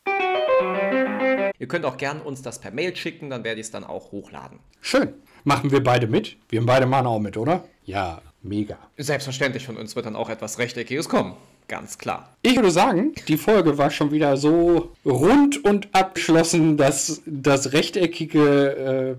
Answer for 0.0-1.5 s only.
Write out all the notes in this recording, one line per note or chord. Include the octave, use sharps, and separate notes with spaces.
G4
F#4
D#5
C5
F#3
G3
C4
G#2
C4
G3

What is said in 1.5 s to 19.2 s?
Ihr könnt auch gern uns das per Mail schicken, dann werde ich es dann auch hochladen. Schön. Machen wir beide mit? Wir beide machen auch mit, oder? Ja, mega. Selbstverständlich von uns wird dann auch etwas rechteckiges kommen. Ganz klar. Ich würde sagen, die Folge war schon wieder so rund und abgeschlossen, dass das Rechteckige,